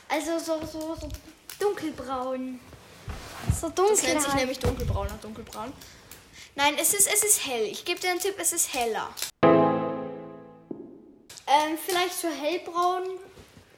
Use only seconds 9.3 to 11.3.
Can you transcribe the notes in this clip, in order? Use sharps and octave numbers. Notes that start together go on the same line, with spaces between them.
A2 E3 C4 G#4